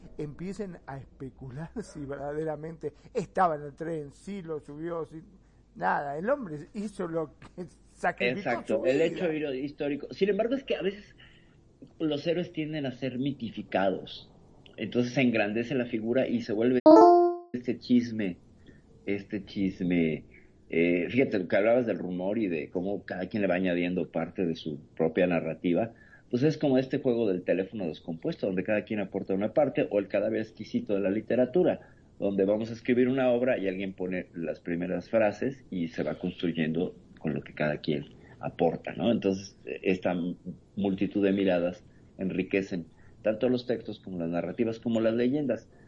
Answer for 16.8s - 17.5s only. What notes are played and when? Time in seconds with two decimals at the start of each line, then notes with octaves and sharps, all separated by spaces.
16.86 D#4
16.91 E4
16.96 A4
17.01 F4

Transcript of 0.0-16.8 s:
empiecen a especular si verdaderamente estaba en el tren, si lo subió, si... Nada, el hombre hizo lo que sacrificó. Exacto, el hecho histórico. Sin embargo, es que a veces los héroes tienden a ser mitificados. Entonces se engrandece la figura y se vuelve